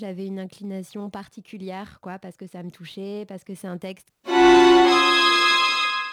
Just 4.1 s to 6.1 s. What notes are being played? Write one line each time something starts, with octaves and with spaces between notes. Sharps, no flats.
C#4 F4 F#4 F#5 A5 B5
C6 D#6 E6 G#6